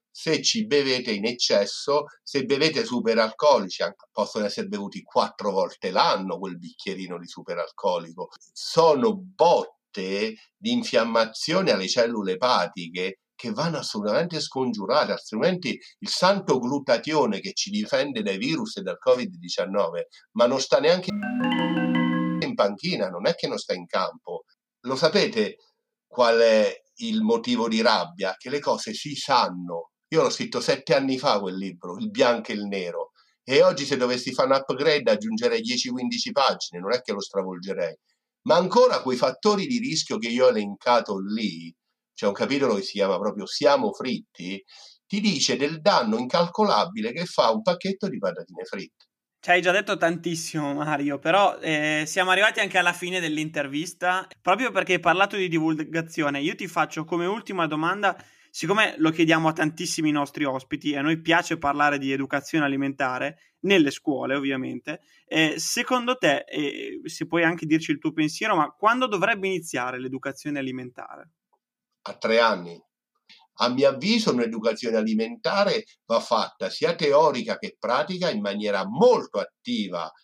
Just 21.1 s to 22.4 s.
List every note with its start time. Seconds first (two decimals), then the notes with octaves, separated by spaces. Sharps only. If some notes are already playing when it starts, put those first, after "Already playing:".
Already playing: G#3
21.23 B3
21.40 F3 D4
21.52 D#4
21.59 F3 E4
21.77 B3
21.95 F3 D#4
22.13 F3